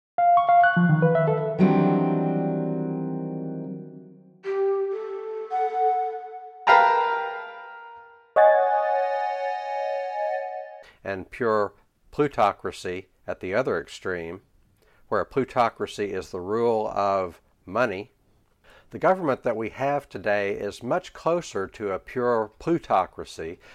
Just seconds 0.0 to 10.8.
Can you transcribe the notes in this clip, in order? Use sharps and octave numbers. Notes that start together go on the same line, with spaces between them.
F5
C#6
F5
F#6
F3
D#3
B4
E5
A4
D#3 E3 F#3 G3 C4 D4
G4
A4
F#5
A#4 B4 F5 G5 A5 A#5
C#5 D#5 F#5 G#5 A6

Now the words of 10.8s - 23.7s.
and pure plutocracy at the other extreme, where plutocracy is the rule of money, the government that we have today is much closer to a pure plutocracy